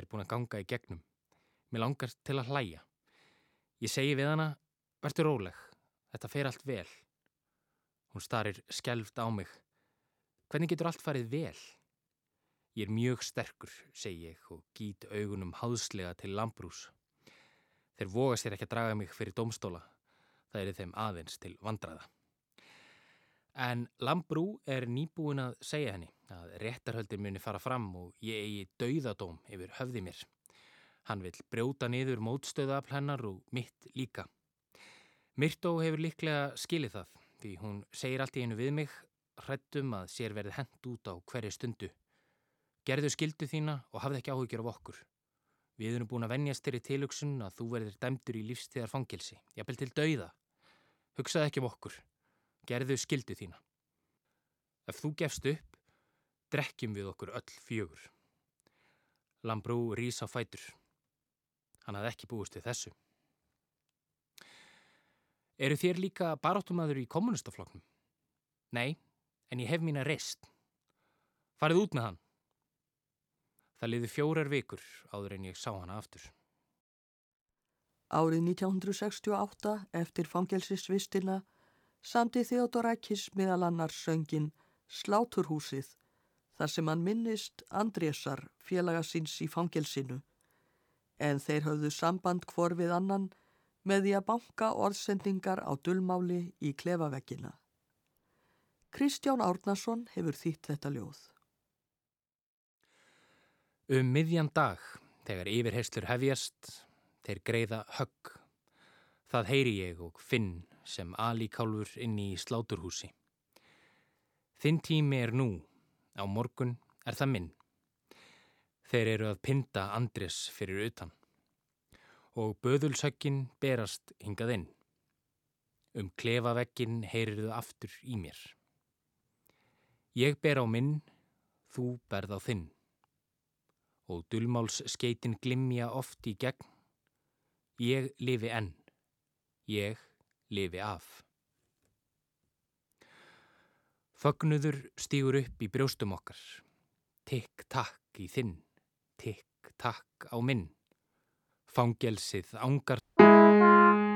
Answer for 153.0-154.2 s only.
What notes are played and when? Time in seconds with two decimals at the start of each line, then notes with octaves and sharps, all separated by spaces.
153.19 G#3 E4
153.61 F4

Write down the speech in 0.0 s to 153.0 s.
er búin að ganga í gegnum. Mér langar til að hlæja. Ég segi við hana, verður róleg. Þetta fer allt vel. Hún starir skelft á mig. Hvernig getur allt farið vel? Ég er mjög sterkur, segi ég og gít augunum háðslega til Lambrús. Þeir voga sér ekki að draga mig fyrir domstóla. Það er þeim aðeins til vandraða. En Lambrú er nýbúin að segja henni að réttarhöldir muni fara fram og ég eigi dauðadóm yfir höfði mér. Hann vil brjóta niður mótstöðafl hennar og mitt líka. Myrtó hefur líklega skilið það því hún segir allt í einu við mig hrættum að sér verði hend út á hverju stundu. Gerðu skildu þína og hafði ekki áhugjur af okkur. Við erum búin að vennjast þér í tilugsun að þú verðir dæmdur í lífstíðar fangilsi, jafnvel til dauða. Hugsaði ekki um okkur. Gerðu skildu þína. Ef þú gefst upp, drekkjum við okkur öll fjögur. Lambrú rís á fætur. Hann hafði ekki búist við þessu. Eru þér líka baróttumadur í kommunistafloknum? Nei, en ég hef mín að reist. Farið út með hann. Það liði fjórar vikur áður en ég sá hana aftur. Árið 1968 eftir fangelsisvistina samti Theodorakis meðal annars söngin Sláturhúsið þar sem hann minnist Andrésar félaga síns í fangelsinu en þeir höfðu samband hvor við annan með því að banka orðsendingar á dullmáli í klefaveggina. Kristján Árnason hefur þýtt þetta ljóð. Um miðjan dag, þegar yfirherslur hefjast, þeir greiða högg. Það heyri ég og finn sem alíkálfur inn í sláturhúsi. Þinn tími er nú, á morgun er það minn. Þeir eru að pinda Andres fyrir utan og böðulsökkin berast hingað inn. Um klefavekkin heyrir þau aftur í mér. Ég ber á minn, þú berð á þinn. Og dulmáls skeitin glimja oft í gegn. Ég lifi enn. Ég lifi af. Fögnuður stýgur upp í brjóstum okkar. Tikk takk í þinn. Tikk takk á minn. Fangelsið ángar